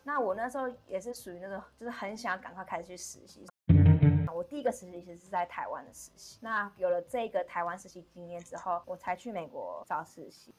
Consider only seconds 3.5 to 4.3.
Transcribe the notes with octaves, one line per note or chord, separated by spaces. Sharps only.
F#2 D3 E3
D#3
D3